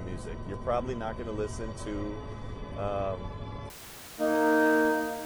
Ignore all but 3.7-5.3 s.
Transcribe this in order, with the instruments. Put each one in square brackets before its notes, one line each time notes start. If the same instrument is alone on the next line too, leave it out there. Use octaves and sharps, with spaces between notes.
[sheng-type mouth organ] A#3 D#4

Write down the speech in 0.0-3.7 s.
music. You're probably not going to listen to um,